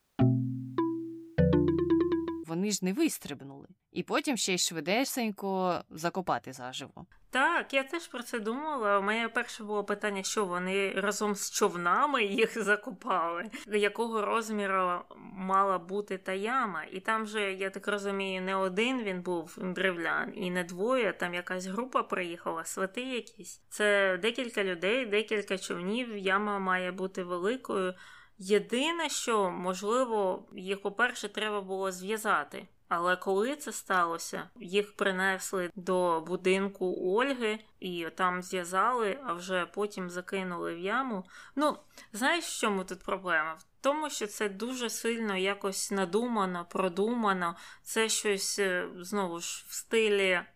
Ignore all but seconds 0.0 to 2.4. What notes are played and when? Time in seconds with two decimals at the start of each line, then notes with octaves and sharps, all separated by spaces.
0.19 B2 A3 C4
0.78 E4
1.38 E2 D3 F3 B4 D5
1.53 D4 F4
1.68 E4
1.79 F4
1.90 E4
2.00 F4
2.12 E4
2.28 E4